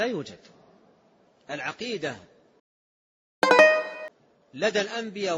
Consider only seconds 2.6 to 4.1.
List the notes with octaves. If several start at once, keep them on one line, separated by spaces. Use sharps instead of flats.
C5
B4
D#5